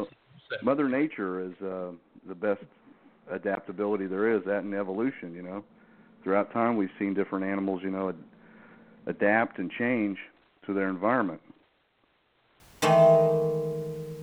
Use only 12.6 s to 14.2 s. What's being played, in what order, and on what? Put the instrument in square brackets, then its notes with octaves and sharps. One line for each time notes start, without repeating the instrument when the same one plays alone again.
[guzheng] D#3 E3 G#3 A3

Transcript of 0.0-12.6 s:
you said- Mother Nature is uh, the best adaptability there is. That in evolution, you know. Throughout time, we've seen different animals, you know, ad- adapt and change to their environment.